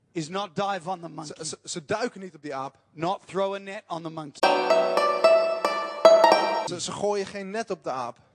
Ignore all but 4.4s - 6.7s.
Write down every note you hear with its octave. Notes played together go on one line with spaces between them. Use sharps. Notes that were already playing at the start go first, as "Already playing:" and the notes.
F#3 B3 D4 G5
E5
D5
E5
D5
E5
A#5
G5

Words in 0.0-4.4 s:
is not dive on the monkey, Ze, ze, ze duiken niet op die aap. not throw a net on the monkey.